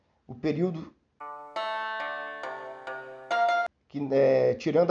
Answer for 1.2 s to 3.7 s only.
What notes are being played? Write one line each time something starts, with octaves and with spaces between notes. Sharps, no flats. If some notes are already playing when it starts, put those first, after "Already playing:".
Already playing: D3
A3
D3
C3
C3
A#3 F5
F5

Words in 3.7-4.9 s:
que, é, tirando